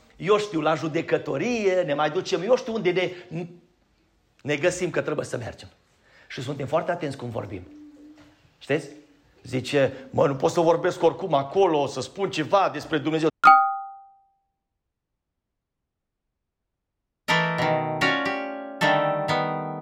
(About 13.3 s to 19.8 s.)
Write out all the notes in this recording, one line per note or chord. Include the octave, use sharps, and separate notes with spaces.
G5 D#6 F6
E3 A3 E4 A4 A#4 D#5
B2 D#3
C#4 F4 F#4 C#5 D5
G4
D3 D#3 G3 A3 A4
D#3 B3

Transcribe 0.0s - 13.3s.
eu știu, la judecătorie, ne mai ducem, eu știu unde ne, ne găsim că trebuie să mergem. Și suntem foarte atenți cum vorbim. Știți? Zice, mă, nu pot să vorbesc oricum acolo, să spun ceva despre Dumnezeu.